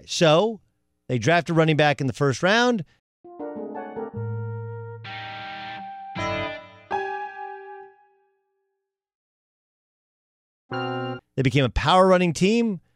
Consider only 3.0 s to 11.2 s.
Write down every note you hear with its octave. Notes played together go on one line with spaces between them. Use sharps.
F4
D4 A4 A#4 F#5
G#3 A3 C4 G#4
C#5 F#5 G#5 A5
A3 C4 G4 A4 A#4
A2 G#3 A#4
G3 D#4 G5
F#1 G#2 D3 F#3 D4 E4 D#5
G4 G#5
B2 C4 F6